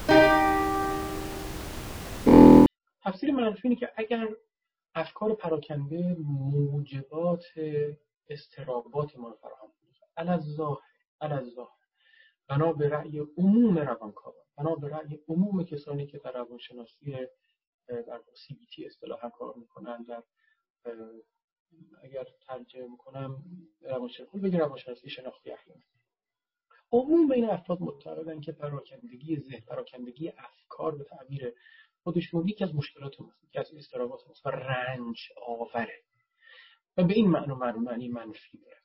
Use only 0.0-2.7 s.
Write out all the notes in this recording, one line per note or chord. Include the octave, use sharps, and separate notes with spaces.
D#4 G4
E1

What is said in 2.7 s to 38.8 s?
تفسیر منفی اینه که اگر افکار پراکنده موجبات استرابات ما رو فراهم کنه. الظاهر الظاهر. بنا به رأی عموم روانکاوان بنا به رأی عموم کسانی که در روانشناسی در سی بی تی اصطلاحا کار می‌کنن در اگر ترجمه می‌کنم روانشناسی بگیر روانشناسی شناختی اخلاقی. عموم این افراد معتقدن که پراکندگی ذهن پراکندگی افکار به تعبیر خودشون یکی از مشکلات ماست یکی از استرابات ماست و رنج آوره. و به این معنی معنی منفی داره.